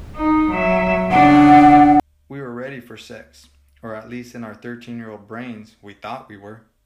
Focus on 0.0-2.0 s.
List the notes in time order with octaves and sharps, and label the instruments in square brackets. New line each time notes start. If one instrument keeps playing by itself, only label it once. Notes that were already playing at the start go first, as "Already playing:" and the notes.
[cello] D#4
F#3 E5
[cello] C#3 D4 [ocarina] F#5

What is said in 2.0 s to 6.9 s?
we were ready for sex, or at least in our 13 year old brains, we thought we were.